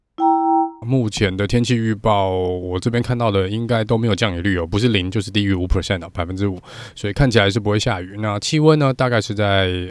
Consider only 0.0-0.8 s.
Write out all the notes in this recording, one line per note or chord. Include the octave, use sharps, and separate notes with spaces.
E4 G5 A#5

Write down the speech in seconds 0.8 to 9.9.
目前的天气预报，我这边看到的应该都没有降雨率哦，不是零就是低于五 percent 的百分之五，所以看起来是不会下雨。那气温呢，大概是在